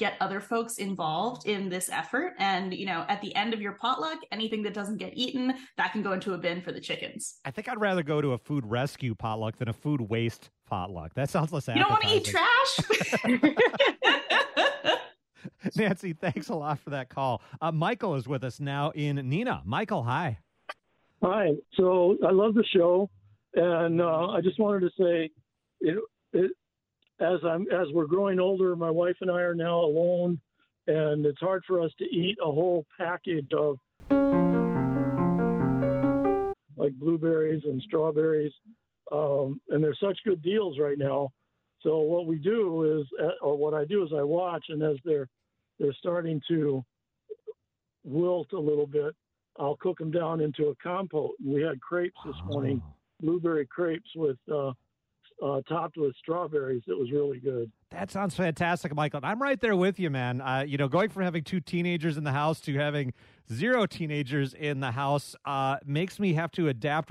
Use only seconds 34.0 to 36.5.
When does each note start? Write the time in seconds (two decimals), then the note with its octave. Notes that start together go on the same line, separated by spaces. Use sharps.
34.10 C#4
34.32 F3
34.53 A#3
34.75 C3
34.96 C#4
35.17 F3
35.38 A#3
35.60 C3
35.82 C#5
36.03 C#4
36.24 G4